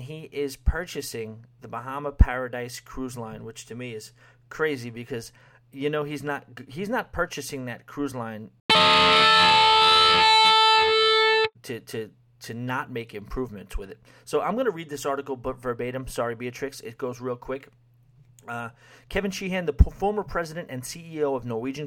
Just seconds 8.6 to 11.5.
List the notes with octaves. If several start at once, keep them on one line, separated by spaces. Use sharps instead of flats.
A4 D#5